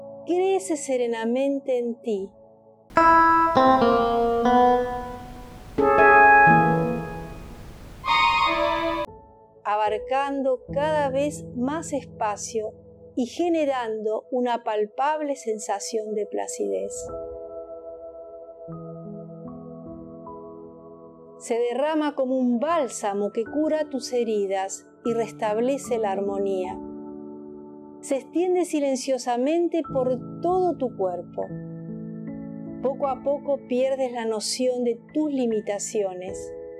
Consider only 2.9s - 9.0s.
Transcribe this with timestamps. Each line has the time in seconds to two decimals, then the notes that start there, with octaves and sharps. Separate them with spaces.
2.97 E4
3.57 C4
3.82 A#3
4.45 B3
5.78 C#4 G#4 A4
5.98 G#4 E5 G#5
6.47 E3 A#3
8.05 A#5 C6 C#6 D#6
8.46 E4 D5